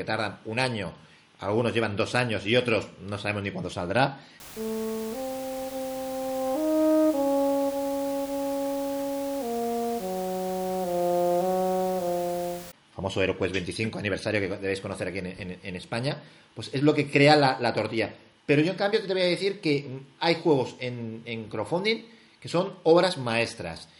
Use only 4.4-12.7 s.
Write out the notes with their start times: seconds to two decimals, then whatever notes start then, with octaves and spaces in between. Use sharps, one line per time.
4.57 A3
5.14 C4
5.71 C4
6.56 D#4
7.14 C#4
7.71 C#4
8.28 C#4
9.42 A#3
10.00 F#3
10.85 F3
11.41 F#3
11.99 F3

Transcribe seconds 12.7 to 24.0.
famoso HeroQuest 25 aniversario que debéis conocer aquí en, España, pues es lo que crea la, tortilla. Pero yo en cambio te voy a decir que hay juegos en, en crowdfunding que son obras maestras.